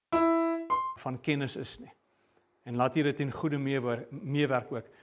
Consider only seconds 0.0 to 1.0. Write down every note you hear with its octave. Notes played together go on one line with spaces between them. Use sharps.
E4
C6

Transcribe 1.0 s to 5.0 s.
van kennis is nie. En laat hier dit in goeie meewerk ook.